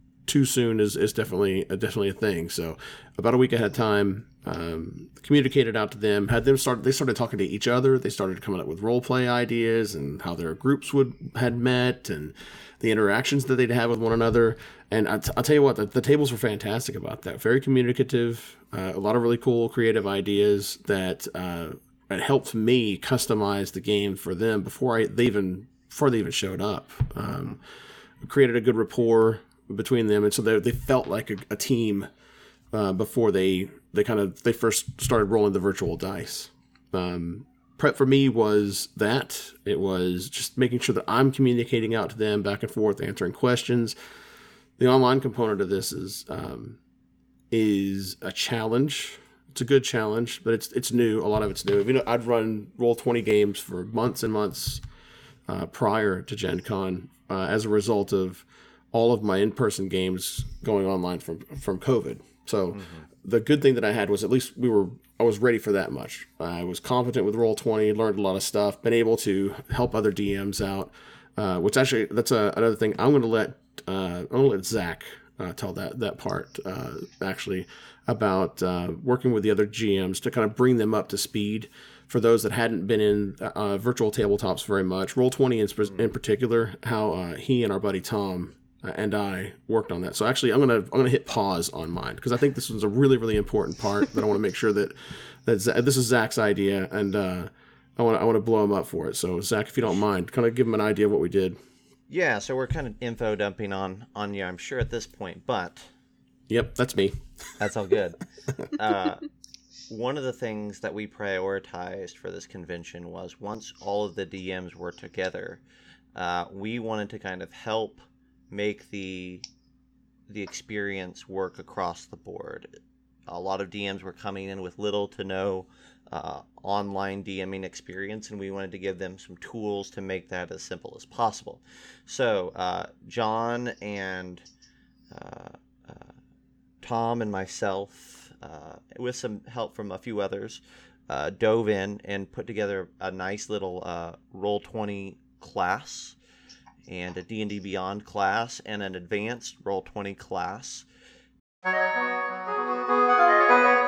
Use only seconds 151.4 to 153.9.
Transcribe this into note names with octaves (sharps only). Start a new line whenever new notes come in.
F#3 C#5
D#5
C#5
B3
F#4
F#3
G#4
B3 F#4
F#4
B3 G#4
F#5
F4 F5
D#5
C#5
B3 B4
C#5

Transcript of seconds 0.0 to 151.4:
too soon is, is definitely definitely a thing. So about a week ahead of time, um, communicated out to them. Had them start. They started talking to each other. They started coming up with role play ideas and how their groups would had met and the interactions that they'd have with one another. And I t- I'll tell you what, the, the tables were fantastic about that. Very communicative. Uh, a lot of really cool creative ideas that uh, it helped me customize the game for them before I they even before they even showed up. Um, created a good rapport between them, and so they, they felt like a, a team uh, before they they kind of they first started rolling the virtual dice. Um, prep for me was that it was just making sure that I'm communicating out to them back and forth, answering questions. The online component of this is um, is a challenge. It's a good challenge, but it's it's new. A lot of it's new. You know, I'd run roll twenty games for months and months uh, prior to Gen Con uh, as a result of all of my in-person games going online from from COVID. So the good thing that I had was at least we were I was ready for that much. I was competent with Roll Twenty, learned a lot of stuff, been able to help other DMs out. Uh, which actually that's a, another thing I'm going to let uh, I'm going to let Zac uh, tell that that part uh, actually about uh, working with the other GMs to kind of bring them up to speed for those that hadn't been in uh, virtual tabletops very much. Roll Twenty in, in particular, how uh, he and our buddy Tom uh, and I worked on that. So actually, I'm gonna I'm gonna hit pause on mine because I think this was a really really important part that I want to make sure that that Z- this is Zac's idea and uh, I want I want to blow him up for it. So Zac, if you don't mind, kind of give him an idea of what we did. Yeah, so we're kind of info dumping on on you, I'm sure at this point, but Yep, that's me. that's all good. uh, one of the things that we prioritized for this convention was once all of the DMs were together, uh, we wanted to kind of help make the the experience work across the board. A lot of DMs were coming in with little to no uh, online DMing experience, and we wanted to give them some tools to make that as simple as possible. So, uh, Jon and uh, uh, Tom and myself, uh, with some help from a few others, uh, dove in and put together a nice little uh, Roll Twenty class, and a D and D Beyond class, and an advanced Roll Twenty class.